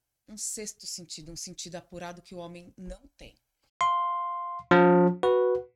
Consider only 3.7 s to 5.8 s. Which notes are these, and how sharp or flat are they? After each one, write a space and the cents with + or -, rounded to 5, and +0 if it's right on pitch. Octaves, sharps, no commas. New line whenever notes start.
F5 +0 C6 +0
F3 +30 C#4 +40
F#4 +0 B4 -5